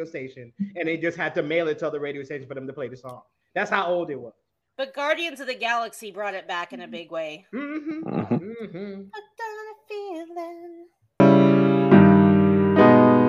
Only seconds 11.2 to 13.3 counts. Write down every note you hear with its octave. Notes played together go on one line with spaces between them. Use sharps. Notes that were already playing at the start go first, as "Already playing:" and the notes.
Already playing: C#3 G3 C#4 E4
G2 D#3 G3
B2 G#3 B3 D#4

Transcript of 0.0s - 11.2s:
station, and they just had to mail it to other radio stations for them to play the song. That's how old it was. But Guardians of the Galaxy brought it back in a big way. Mm-hmm. Mhm. Mm-hmm. Hooked on a feeling.